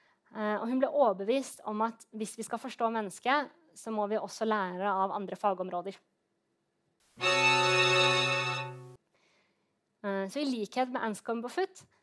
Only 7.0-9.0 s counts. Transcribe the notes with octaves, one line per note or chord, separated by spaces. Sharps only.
C3 F#4 C#5 A5 D#6 E6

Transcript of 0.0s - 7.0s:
Og hun ble overbevist om at hvis vi skal forstå mennesket, så må vi også lære av andre fagområder.